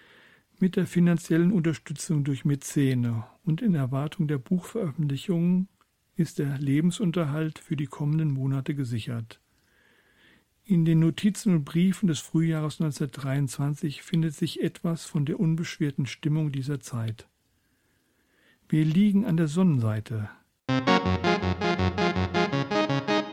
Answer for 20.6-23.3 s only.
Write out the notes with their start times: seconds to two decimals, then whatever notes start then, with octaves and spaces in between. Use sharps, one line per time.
20.69 C3
20.87 F#3 A#3 C#4
21.05 F#2
21.24 F3 G#3
21.42 F#2
21.61 F3 G#3
21.79 F#2
21.98 F3 G#3
22.15 F#2
22.34 F3 G#3
22.52 C#3
22.71 G#3 D#4
22.89 C#3
23.08 G#3 D#4